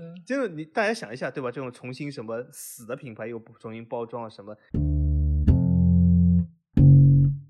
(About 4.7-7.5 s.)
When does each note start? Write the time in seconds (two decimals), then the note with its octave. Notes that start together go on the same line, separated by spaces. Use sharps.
4.74 D2
5.47 F2 C3
6.77 F#1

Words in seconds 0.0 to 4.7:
真的，你大家想一下，对吧？这种重新什么死的品牌又不重新包装什么？